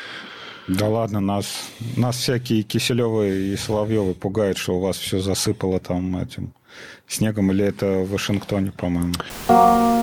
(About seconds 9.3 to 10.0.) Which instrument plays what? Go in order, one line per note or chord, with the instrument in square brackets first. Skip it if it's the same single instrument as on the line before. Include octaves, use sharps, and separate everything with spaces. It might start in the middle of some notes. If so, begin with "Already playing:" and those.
[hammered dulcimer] F#3 A#3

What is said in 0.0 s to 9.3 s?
Да ладно, нас, нас всякие Киселевы и Соловьевы пугают, что у вас все засыпало там этим снегом, или это в Вашингтоне, по-моему?